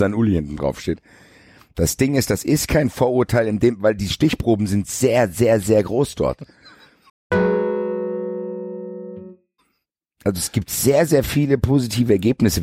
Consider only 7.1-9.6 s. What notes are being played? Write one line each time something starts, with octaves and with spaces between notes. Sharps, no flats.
F#3 G#3 B4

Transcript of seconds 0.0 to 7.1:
sein Uli hinten drauf steht. Das Ding ist, das ist kein Vorurteil in dem, weil die Stichproben sind sehr, sehr, sehr groß dort.